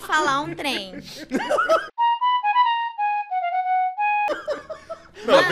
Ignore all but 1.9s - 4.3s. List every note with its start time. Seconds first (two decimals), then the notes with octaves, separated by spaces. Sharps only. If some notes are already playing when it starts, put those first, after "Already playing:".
1.98 A#5
2.21 B5
2.43 G#5
2.54 B5
2.65 A#5
2.98 G#5
3.31 F#5
3.41 F5
3.51 F#5
3.64 F#5
3.98 G#5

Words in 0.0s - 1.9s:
falar um trem.